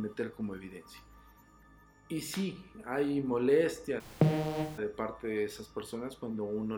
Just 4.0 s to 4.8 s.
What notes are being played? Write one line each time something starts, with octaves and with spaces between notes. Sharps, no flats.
D#3